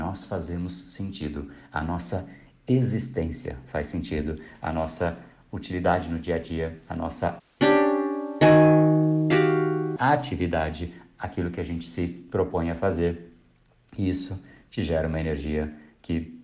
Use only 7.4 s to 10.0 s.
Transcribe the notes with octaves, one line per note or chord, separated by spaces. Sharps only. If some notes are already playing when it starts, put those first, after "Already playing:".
C#4 D4 G4
D#3 F#4 G#5
F#4 G4 F5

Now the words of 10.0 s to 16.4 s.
atividade, aquilo que a gente se propõe a fazer. Isso te gera uma energia que